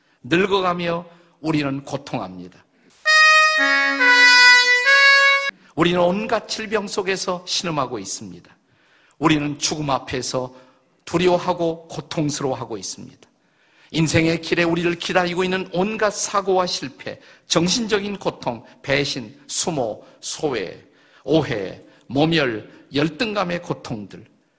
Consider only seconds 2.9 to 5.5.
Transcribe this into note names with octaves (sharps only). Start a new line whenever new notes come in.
D#5
C#4
B4
C#5